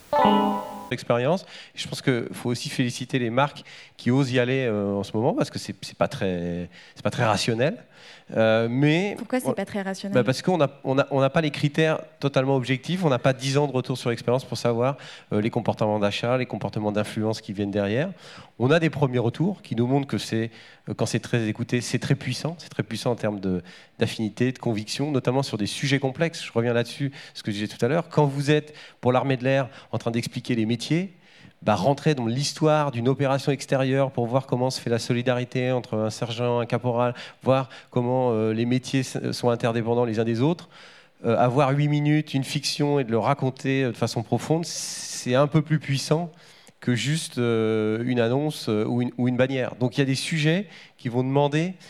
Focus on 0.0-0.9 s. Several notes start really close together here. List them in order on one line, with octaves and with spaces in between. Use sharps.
D4 A4 C4 B4 G#3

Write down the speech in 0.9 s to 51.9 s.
expérience. Je pense qu'il faut aussi féliciter les marques qui osent y aller euh, en ce moment parce que ce n'est pas, pas très rationnel. Euh, mais Pourquoi c'est pas très rationnel bah Parce qu'on n'a on a, on pas les critères totalement objectifs, on n'a pas 10 ans de retour sur expérience pour savoir euh, les comportements d'achat, les comportements d'influence qui viennent derrière. On a des premiers retours qui nous montrent que c'est, euh, quand c'est très écouté, c'est très puissant, c'est très puissant en termes d'affinité, de, conviction, notamment sur des sujets complexes. Je reviens là-dessus, ce que je disais tout à l'heure. Quand vous êtes pour l'armée de l'air en train d'expliquer les métiers, bah, rentrer dans l'histoire d'une opération extérieure pour voir comment se fait la solidarité entre un sergent, un caporal, voir comment euh, les métiers sont interdépendants les uns des autres. Euh, avoir huit minutes, une fiction et de le raconter euh, de façon profonde, c'est un peu plus puissant que juste une annonce ou une, bannière. Donc il y a des sujets qui vont demander